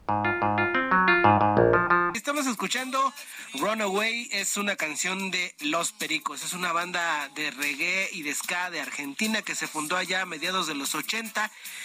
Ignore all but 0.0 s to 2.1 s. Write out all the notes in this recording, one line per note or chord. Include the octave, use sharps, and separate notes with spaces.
G#2
F4
G#2
F4
C4
F#3
F4
G#2
G#2
A#1
F3
F3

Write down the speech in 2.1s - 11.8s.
Estamos escuchando Runaway, es una canción de Los Pericos, es una banda de reggae y de ska de Argentina que se fundó allá a mediados de los 80